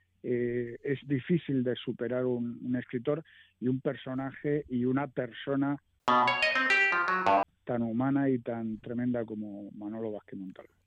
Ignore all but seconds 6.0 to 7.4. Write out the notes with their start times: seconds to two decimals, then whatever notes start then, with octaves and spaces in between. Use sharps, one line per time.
6.08 B2
6.28 C#5
6.42 D#5
6.55 C4
6.70 G4
6.92 F3
7.08 F#3
7.26 G2